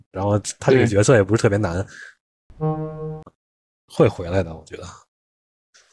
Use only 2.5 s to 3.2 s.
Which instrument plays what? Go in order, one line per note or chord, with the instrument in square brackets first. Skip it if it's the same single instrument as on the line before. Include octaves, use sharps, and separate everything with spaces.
[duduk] D#3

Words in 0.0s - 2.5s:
然后他这个角色也不是特别难，